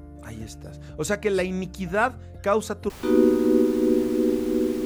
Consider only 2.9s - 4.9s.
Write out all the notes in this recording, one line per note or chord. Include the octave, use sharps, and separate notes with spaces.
A#3 B3 D#4 F#4 G4 B4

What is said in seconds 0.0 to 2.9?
Ahí estás. O sea que la iniquidad causa tu